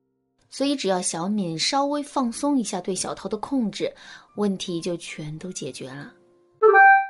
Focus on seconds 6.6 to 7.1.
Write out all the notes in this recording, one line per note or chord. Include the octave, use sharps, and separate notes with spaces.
A4
G4
G5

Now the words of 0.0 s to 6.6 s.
所以，只要小敏稍微放松一下对小涛的控制，问题就全都解决了。